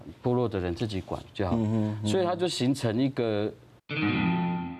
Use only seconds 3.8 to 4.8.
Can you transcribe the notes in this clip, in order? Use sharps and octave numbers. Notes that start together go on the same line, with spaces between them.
D3
D#3
G#2
B2
F2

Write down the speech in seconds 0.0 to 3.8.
部落的人自己管就好，所以他就形成一个